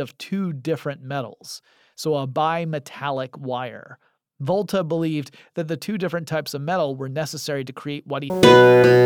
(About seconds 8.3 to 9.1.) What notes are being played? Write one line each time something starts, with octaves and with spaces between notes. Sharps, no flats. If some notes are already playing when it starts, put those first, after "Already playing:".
Already playing: F#3
B2 B4
B2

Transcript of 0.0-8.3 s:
of two different metals, so a bimetallic wire. Volta believed that the two different types of metal were necessary to create what he